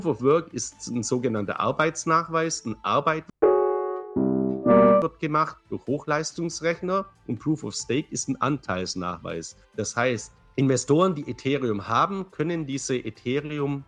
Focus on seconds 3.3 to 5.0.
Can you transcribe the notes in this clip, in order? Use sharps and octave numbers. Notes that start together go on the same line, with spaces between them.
F#4 G#4 C#5
C2
B2 G3 A#3 D5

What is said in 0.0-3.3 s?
of Work ist ein sogenannter Arbeitsnachweis. Eine Arbeit